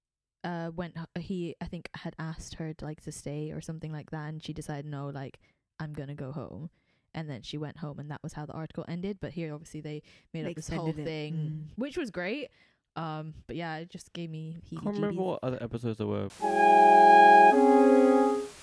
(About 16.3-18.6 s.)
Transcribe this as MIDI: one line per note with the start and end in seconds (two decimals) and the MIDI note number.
16.43 17.52 54
16.43 17.52 56
16.43 17.52 64
16.43 17.52 79
16.43 17.52 80
17.53 18.44 60
17.53 18.44 61
17.53 18.44 68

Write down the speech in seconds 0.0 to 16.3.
uh went he I think had asked her to like to stay or something like that and she decided no like I'm going to go home. And then she went home and that was how the article ended, but here obviously they made They up this whole it. thing Mm. which was great. Um but yeah, it just gave me I can't remember what other episodes there were